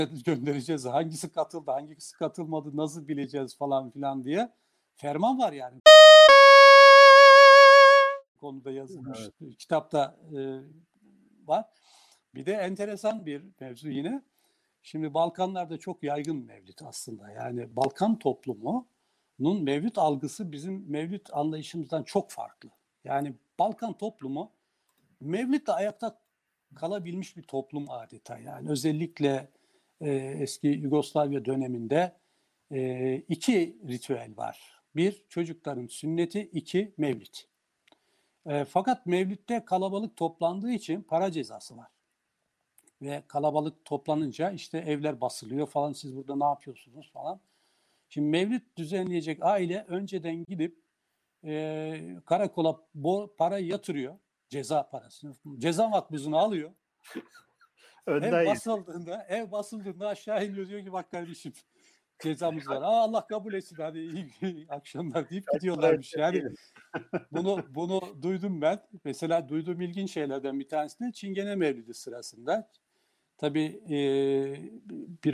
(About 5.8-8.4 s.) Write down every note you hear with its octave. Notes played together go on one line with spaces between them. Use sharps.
D#5
C#5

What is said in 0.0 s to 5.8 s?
göndereceğiz? Hangisi katıldı, hangisi katılmadı, nasıl bileceğiz falan filan diye. Ferman var yani